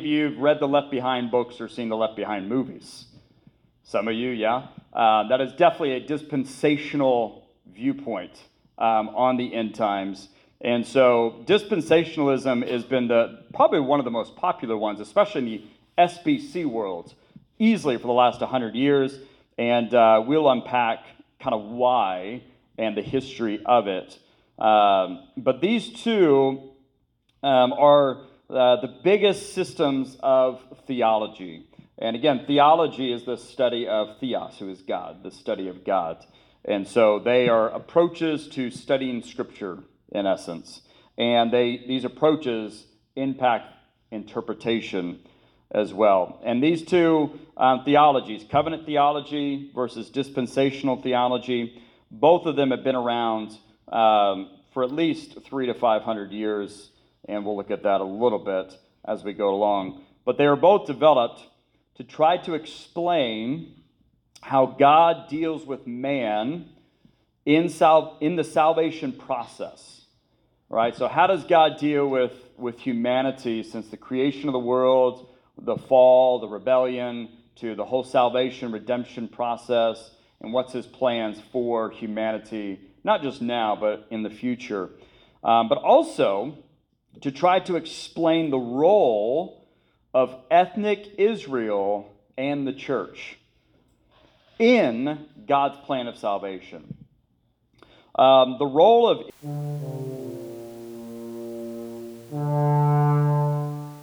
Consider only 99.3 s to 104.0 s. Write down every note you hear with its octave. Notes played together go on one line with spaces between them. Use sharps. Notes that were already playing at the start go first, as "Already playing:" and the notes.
D3
C3
A#2
D3